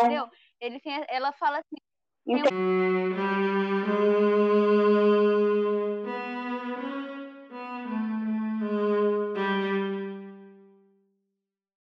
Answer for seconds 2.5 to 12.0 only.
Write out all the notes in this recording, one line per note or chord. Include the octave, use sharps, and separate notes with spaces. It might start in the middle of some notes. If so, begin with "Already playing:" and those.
Already playing: F#3
G3
G#3
B3
C#4
B3
A3
A3
G#3
G3